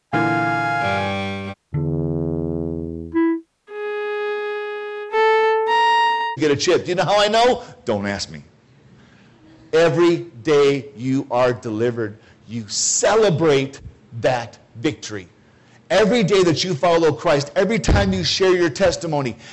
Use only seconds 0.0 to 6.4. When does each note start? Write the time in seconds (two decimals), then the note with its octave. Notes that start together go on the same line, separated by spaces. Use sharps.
0.13 A#2 D3 E3 F5 G#5
0.81 G2 G3
1.74 E2 D3
3.15 E4
3.72 G#4
5.11 A4
5.68 A#5